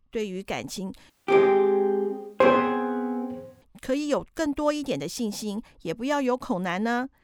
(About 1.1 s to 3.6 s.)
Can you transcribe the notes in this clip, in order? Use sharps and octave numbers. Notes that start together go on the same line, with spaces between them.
G#3 C4 G4
B3 C4 G#4 C5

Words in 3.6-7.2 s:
可以有更多一点的信心，也不要有恐男呢？